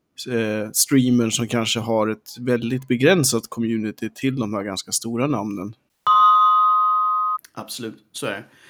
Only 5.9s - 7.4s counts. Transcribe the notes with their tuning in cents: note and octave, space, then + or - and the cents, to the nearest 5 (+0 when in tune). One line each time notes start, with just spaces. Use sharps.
C6 +0 D#6 +10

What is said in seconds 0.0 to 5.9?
eh, streamers som kanske har ett väldigt begränsat community till de här ganska stora namnen.